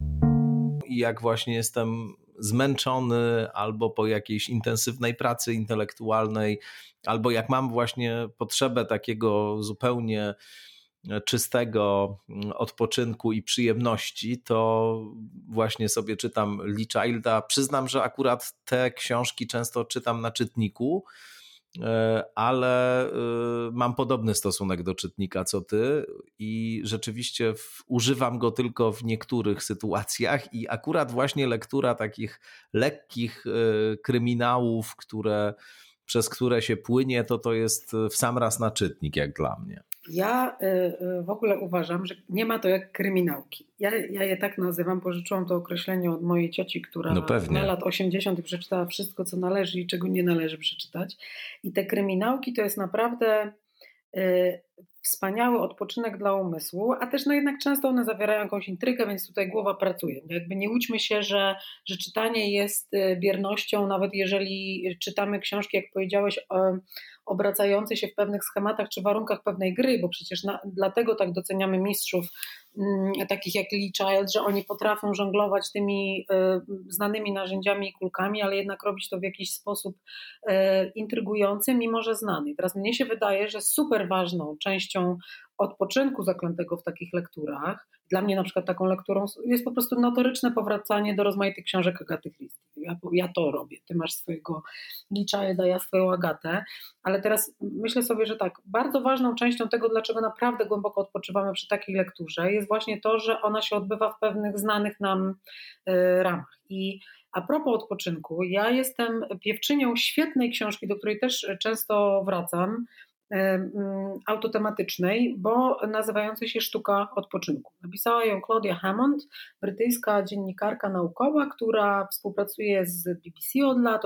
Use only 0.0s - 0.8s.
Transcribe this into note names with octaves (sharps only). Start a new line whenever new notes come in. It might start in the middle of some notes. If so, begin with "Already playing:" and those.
Already playing: D2
D3 A#3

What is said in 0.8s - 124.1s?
I jak właśnie jestem zmęczony albo po jakiejś intensywnej pracy intelektualnej, albo jak mam właśnie potrzebę takiego zupełnie czystego odpoczynku i przyjemności, to właśnie sobie czytam Lee Childa. Przyznam, że akurat te książki często czytam na czytniku, e, ale e, mam podobny stosunek do czytnika co ty i rzeczywiście używam go tylko w niektórych sytuacjach i akurat właśnie lektura takich lekkich e, kryminałów, które przez które się płynie, to to jest w sam raz na czytnik, jak dla mnie. Ja y, y, w ogóle uważam, że nie ma to jak kryminałki. Ja, ja je tak nazywam, pożyczyłam to określenie od mojej cioci, która no na lat 80. przeczytała wszystko, co należy i czego nie należy przeczytać. I te kryminałki to jest naprawdę y, wspaniały odpoczynek dla umysłu, a też no jednak często one zawierają jakąś intrygę, więc tutaj głowa pracuje. Jakby nie łudźmy się, że, że czytanie jest biernością, nawet jeżeli czytamy książki, jak powiedziałeś, o, obracający się w pewnych schematach czy warunkach pewnej gry, bo przecież na, dlatego tak doceniamy mistrzów mm, takich jak Lee Child, że oni potrafią żonglować tymi y, znanymi narzędziami i kulkami, ale jednak robić to w jakiś sposób y, intrygujący, mimo że znany. Teraz mnie się wydaje, że super ważną częścią odpoczynku zaklętego w takich lekturach. Dla mnie na przykład taką lekturą jest po prostu notoryczne powracanie do rozmaitych książek Agaty Christie. Ja, ja to robię. Ty masz swojego Lichilda, ja swoją Agatę. Ale teraz myślę sobie, że tak, bardzo ważną częścią tego, dlaczego naprawdę głęboko odpoczywamy przy takiej lekturze, jest właśnie to, że ona się odbywa w pewnych znanych nam y, ramach. I a propos odpoczynku, ja jestem piewczynią świetnej książki, do której też często wracam, autotematycznej, bo nazywającej się Sztuka Odpoczynku. Napisała ją Claudia Hammond, brytyjska dziennikarka naukowa, która współpracuje z BBC od lat.